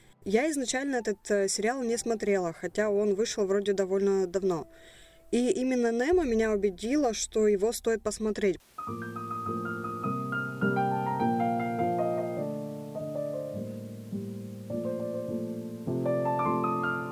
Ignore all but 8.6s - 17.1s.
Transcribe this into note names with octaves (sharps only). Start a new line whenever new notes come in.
D#6
A2 F3 A#3 D6
G6
D#6
D#6
A2 F3 A#3 D#6
F6
D#6
C3 G3 A#3 D#6
F6
C3 G3 A#3 F6
G5
A5
A#5
A#2 F3 A#3 G5
F5
F5
A#2 F3 A#3 F5
D#5
D#5
D3 A3 D5
D3 A3 D#5
D5
C5
A2 G3 A#3
A2 G3 A#3
A#2 F3 A3 D5
C5
D5
C5
A#2 F3 A3
C3 F3 A3
D5
A5
D6
C3 F3 A3 C6
D#6
F6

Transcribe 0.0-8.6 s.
Я изначально этот э, сериал не смотрела, хотя он вышел вроде довольно давно. И именно Немо меня убедила, что его стоит посмотреть.